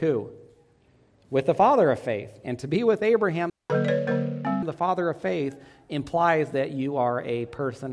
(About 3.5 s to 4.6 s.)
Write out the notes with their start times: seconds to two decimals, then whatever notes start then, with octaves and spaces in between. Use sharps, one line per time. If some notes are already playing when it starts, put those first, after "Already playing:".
3.70 D3 F#3 A#3 A4 B4
3.85 D5
3.88 B4 C#5
4.07 D3 F#3 A#3 A#4 C5
4.45 G3 C4